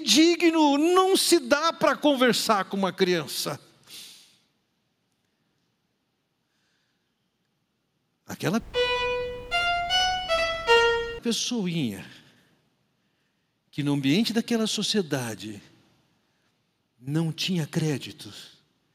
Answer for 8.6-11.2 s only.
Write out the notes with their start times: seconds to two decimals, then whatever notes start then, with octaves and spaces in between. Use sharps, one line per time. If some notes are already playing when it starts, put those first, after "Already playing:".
8.74 B4
9.51 F5
9.90 F#5
10.29 E5
10.67 A#4